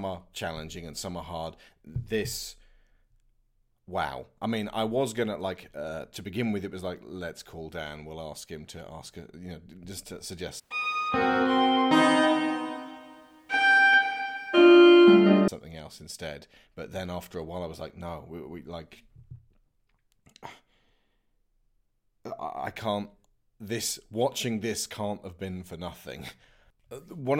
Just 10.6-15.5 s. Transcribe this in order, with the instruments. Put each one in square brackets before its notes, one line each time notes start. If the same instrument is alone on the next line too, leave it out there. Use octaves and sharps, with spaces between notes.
[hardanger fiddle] D#6
[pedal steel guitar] C4 [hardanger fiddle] F#4 [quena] A#4
[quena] G5 [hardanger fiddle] C6
[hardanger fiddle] B3 [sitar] D#4
[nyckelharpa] G5
[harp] D4 D#5 [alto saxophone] F4
[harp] G3 A3
D4 G4 D#5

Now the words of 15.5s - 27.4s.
something else instead. But then after a while, I was like, no, we, we like, I I can't. This watching this can't have been for nothing. One